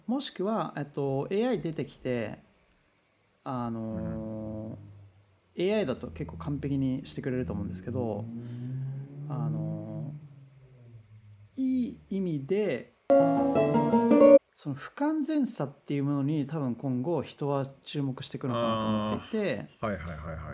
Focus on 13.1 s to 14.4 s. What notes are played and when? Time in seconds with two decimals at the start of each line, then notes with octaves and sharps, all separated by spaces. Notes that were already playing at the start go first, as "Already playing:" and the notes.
Already playing: C#4 F5
13.19 E3
13.37 E2
13.55 D3 E5
13.74 A#3
13.92 A#3
14.11 D4 D5
14.20 C#5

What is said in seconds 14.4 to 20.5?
その不完全さっていうものに多分今後人は注目していくのかなと思っていてはいはいはいはい。